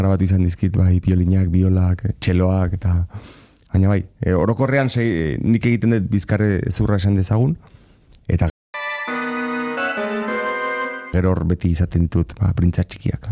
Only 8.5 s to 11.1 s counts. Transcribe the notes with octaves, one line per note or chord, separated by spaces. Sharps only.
D5 A5 B5
D#3 B3 D#6
C#4 E5 F#5
G#3 A3
B2 C4 C5